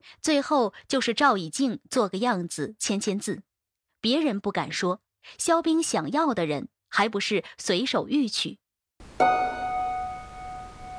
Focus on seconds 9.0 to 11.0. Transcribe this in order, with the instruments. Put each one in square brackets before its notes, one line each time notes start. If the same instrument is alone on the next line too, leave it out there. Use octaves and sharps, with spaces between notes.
[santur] F#5 D#6